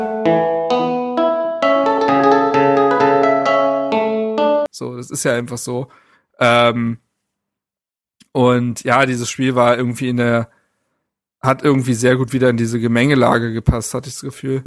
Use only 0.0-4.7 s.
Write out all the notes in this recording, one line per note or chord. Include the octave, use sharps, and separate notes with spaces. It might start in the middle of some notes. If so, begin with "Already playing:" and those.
Already playing: A3 F#5
E3
B3
E4
C#4 E5
A4
A4
C#3 G#4
G#4
A4
C#3 A4
G#4
B4
C#3 A4
E5
C#4 E5
A3
D4